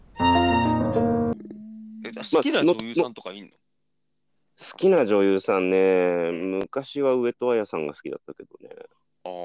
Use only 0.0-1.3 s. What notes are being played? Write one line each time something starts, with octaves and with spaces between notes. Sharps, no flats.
F2 A#5
F4
A#2
D#4
G1
A#3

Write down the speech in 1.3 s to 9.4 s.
うん。え好きな女優さんとかいんの？好きな女優さんね、昔は上戸彩さんが好きだったけどね、